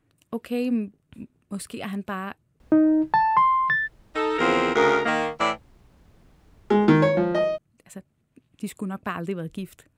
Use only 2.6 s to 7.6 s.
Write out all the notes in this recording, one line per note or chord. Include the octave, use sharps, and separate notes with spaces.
D#4
A5
C6
A6
D#4 A4
E2 C#3 F3 C4 A#4
D2 C#3 A#4
D#3 A#3
A2 E3 D5 E5
G#3
D#3
C#5
F3
D#5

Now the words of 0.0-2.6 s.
okay, måske er han bare,